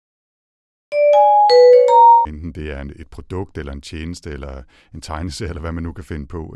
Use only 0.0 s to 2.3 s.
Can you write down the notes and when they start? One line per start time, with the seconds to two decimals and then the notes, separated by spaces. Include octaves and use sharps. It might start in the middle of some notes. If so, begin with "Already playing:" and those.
0.92 D5
1.13 G#5
1.50 B4
1.73 C#5
1.88 A#5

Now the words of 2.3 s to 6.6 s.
enten det er en, et produkt, eller en tjeneste, eller en tegneserie, eller hvad man nu kan finde på.